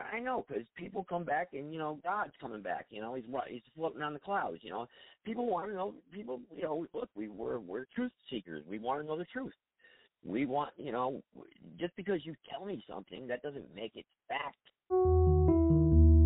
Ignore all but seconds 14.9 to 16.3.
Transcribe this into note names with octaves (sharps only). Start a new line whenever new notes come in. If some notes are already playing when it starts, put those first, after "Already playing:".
Already playing: F#4
E2
D#3
D#2 E4
D#3
D#2